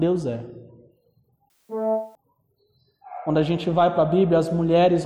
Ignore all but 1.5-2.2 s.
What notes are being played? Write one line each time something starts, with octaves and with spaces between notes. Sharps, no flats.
A3